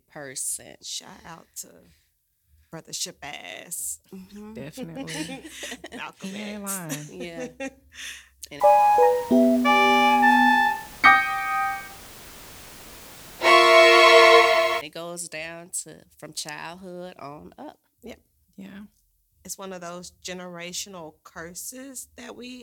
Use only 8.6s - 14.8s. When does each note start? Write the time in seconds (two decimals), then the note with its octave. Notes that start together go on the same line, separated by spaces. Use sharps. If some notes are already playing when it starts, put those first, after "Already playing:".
8.61 D5 G#5 B5
8.98 B4 A#5
9.31 B3 G4 E5
9.65 D5 G#5
10.23 A5
11.04 G5 D6 D#6 G6 A#6 C#7
13.43 F4 A#4 E5 C6 C#6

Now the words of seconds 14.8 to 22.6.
it goes down to from childhood on up. Yeah. Yeah. It's one of those generational curses that we